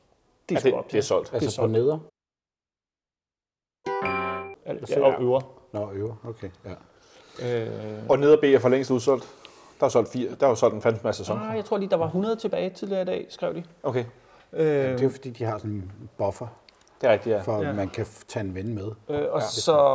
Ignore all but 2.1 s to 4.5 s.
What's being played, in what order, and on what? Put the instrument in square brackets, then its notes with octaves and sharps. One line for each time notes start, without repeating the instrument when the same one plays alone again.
[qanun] G4 [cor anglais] B4
[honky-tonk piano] F#2 D7 [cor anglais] C4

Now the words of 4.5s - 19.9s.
Alt, ja, og øver. Nå, øver. Okay, ja. Øh, Og nede og B er for længst udsolgt. Der er solgt fire. Der er jo solgt en fandens masse sæson. ah, jeg tror lige, der var 100 tilbage tidligere i dag, skrev de. Okay, Øh, Det er jo fordi, de har sådan en buffer, det er rigtigt, ja. for Ja. man kan tage en ven med. Øh, og ja, så,